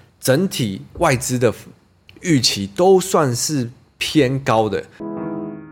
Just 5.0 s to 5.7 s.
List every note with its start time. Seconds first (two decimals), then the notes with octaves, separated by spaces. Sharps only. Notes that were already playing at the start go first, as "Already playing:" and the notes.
Already playing: C#3 E3 G#3 B3 E4
5.17 D#3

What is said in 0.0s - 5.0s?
整体外资的预期都算是偏高的，